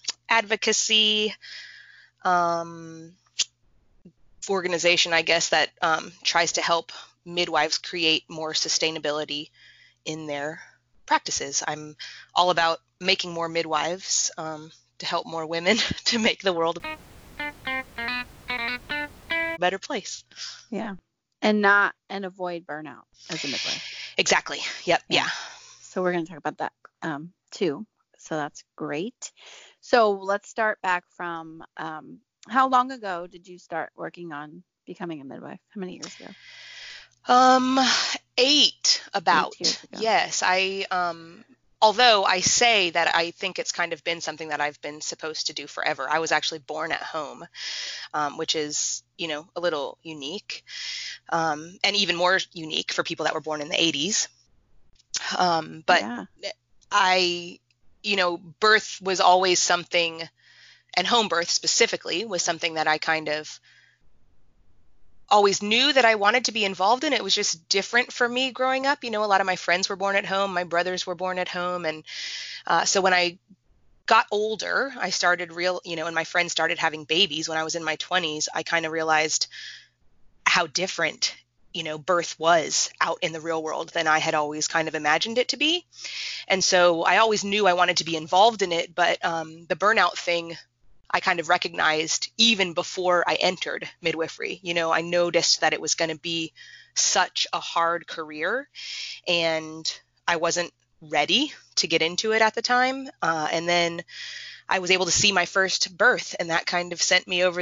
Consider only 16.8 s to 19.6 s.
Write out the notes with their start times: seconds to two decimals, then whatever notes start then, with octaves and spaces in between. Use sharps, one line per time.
16.84 D#4
17.40 D4
17.67 C4
17.98 A#3
18.08 B3
18.50 B3
18.58 A#3
18.68 B3
18.91 D4
19.31 E4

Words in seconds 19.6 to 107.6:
better place. Yeah. And not and avoid burnout as a midwife. Exactly. Yep. Yeah. yeah. So we're going to talk about that um, too. So that's great. So let's start back from um, how long ago did you start working on becoming a midwife? How many years ago? Um, eight about. Eight yes, I um although I say that I think it's kind of been something that I've been supposed to do forever. I was actually born at home, um, which is, you know, a little unique, um, and even more unique for people that were born in the 80s. Um, but yeah. I, you know, birth was always something, and home birth specifically was something that I kind of always knew that I wanted to be involved in. It was just different for me growing up. You know, a lot of my friends were born at home, my brothers were born at home, and uh, so when I got older, I started real, you know, and my friends started having babies when I was in my 20s. I kind of realized how different you know birth was out in the real world than I had always kind of imagined it to be. And so I always knew I wanted to be involved in it, but um, the burnout thing I kind of recognized even before I entered midwifery. You know, I noticed that it was going to be such a hard career and I wasn't ready to get into it at the time. Uh, and then I was able to see my first birth, and that kind of sent me over